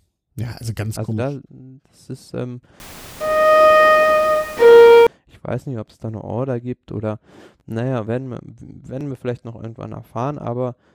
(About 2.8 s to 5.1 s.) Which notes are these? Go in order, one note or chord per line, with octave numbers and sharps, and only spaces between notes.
D#5
A#4